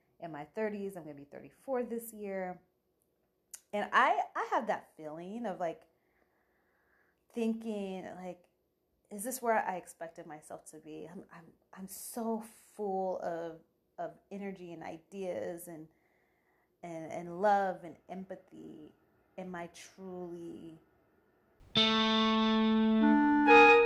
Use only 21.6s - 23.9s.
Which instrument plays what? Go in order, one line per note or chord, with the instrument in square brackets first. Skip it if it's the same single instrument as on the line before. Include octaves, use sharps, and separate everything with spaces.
[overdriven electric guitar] A3
[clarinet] D4
[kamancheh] A#4 D#6 [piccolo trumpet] G#5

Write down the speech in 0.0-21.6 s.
in my 30s, I'm to be 34 this year. And I I have that feeling of like thinking like is this where I expected myself to be? I'm I'm I'm so full of of energy and ideas and and and love and empathy am i truly